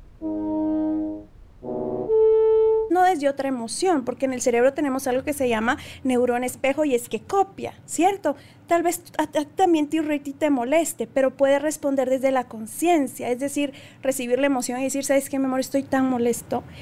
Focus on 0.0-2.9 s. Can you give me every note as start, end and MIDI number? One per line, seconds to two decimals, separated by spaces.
0.23 1.21 44
0.23 1.21 63
1.63 2.03 39
1.63 2.03 47
2.08 2.84 69